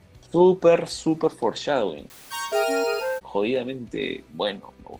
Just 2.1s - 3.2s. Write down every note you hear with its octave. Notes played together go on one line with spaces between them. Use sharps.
A#5 C#6 G6
G#4 A#4 E5 G5 F6 D#7
C#4
G#4
C5 A5